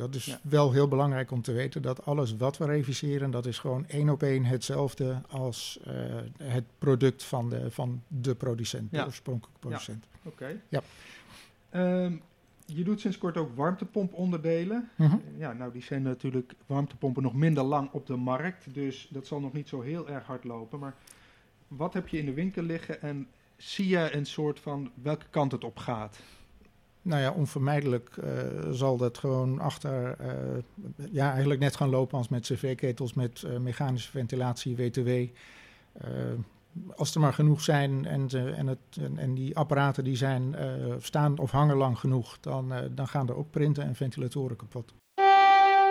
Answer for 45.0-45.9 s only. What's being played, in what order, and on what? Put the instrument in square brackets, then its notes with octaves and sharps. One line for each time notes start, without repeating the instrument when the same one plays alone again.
[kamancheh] G4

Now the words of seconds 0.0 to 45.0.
Dat is ja. wel heel belangrijk om te weten dat alles wat we reviseren, dat is gewoon één op één hetzelfde als het product van de, van de producent, ja. de oorspronkelijke producent. Ja. Oké. Okay. Ja. Um, je doet sinds kort ook warmtepomponderdelen. Mm -hmm. Ja, nou die zijn natuurlijk warmtepompen nog minder lang op de markt, dus dat zal nog niet zo heel erg hard lopen. Maar wat heb je in de winkel liggen en zie je een soort van welke kant het op gaat? Nou ja, onvermijdelijk uh, zal dat gewoon achter, uh, ja eigenlijk net gaan lopen als met cv-ketels met mechanische ventilatie, WTW als er maar genoeg zijn en, en, het, en, en, die apparaten die zijn, uh, staan of hangen lang genoeg, dan, uh, dan gaan er ook printen en ventilatoren kapot.